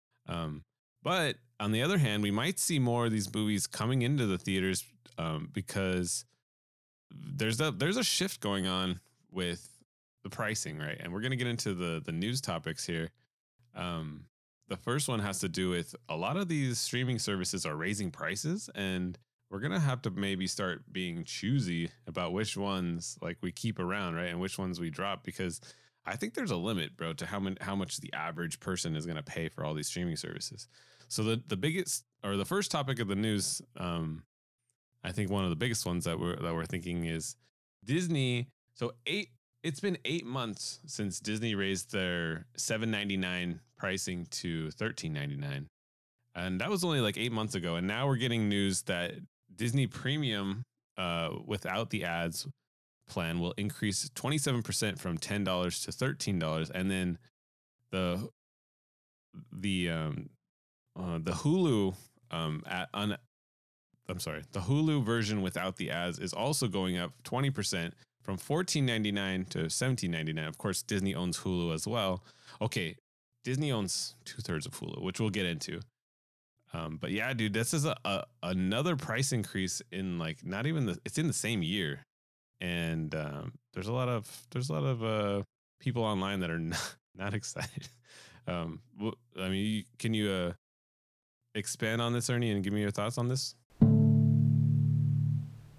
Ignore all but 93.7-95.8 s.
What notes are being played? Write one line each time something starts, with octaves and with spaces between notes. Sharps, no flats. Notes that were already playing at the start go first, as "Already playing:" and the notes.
A2 D3 A3